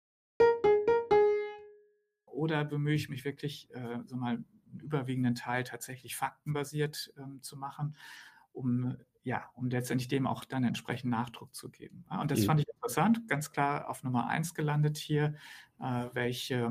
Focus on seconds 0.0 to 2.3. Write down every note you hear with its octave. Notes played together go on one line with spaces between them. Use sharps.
A#4
G#4
A#4
G#4